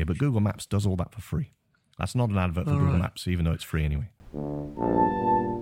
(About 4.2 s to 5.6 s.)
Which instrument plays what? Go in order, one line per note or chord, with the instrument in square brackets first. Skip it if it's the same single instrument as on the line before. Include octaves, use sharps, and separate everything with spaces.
[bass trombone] D2
[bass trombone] A#1 [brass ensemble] G2 B3 A5
[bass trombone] A#2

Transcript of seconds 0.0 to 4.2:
But Google Maps does all that for free. That's not an advert for All Google right. Maps, even though it's free anyway.